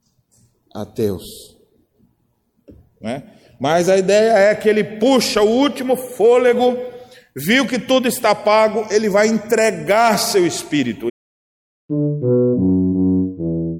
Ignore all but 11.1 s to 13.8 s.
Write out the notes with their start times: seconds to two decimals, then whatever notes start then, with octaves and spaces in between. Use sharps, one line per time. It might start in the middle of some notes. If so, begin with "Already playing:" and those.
11.90 D3
12.22 B2
12.56 F#2
12.94 F#2
13.38 E2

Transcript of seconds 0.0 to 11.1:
Ateus. Né? Mas a ideia é que ele puxa o último fôlego viu que tudo está pago, ele vai entregar seu espírito.